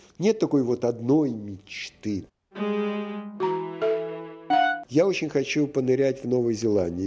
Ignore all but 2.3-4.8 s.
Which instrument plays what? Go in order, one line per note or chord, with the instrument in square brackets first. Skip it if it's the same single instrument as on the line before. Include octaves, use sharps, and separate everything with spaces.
[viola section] G3 G#3
[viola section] E3 [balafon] F#4 A#5
[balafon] A4 E5
[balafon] D4 F5 [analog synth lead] F#5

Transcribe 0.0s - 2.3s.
нет такой вот одной мечты.